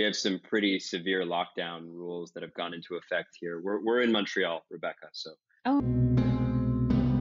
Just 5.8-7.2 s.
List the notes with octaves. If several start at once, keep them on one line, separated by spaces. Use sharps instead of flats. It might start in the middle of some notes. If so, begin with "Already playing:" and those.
Already playing: C2 B2 G#3 C4
G#3 C4
C2 C3 G3 B3